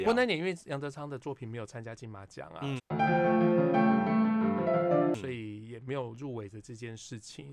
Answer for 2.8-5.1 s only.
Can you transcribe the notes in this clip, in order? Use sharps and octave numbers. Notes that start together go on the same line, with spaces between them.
D2
G5
F3
A3
F3
C#3
A3 G5
G2
A3
A3
G2
F3
E5
F3 F5
D3 D5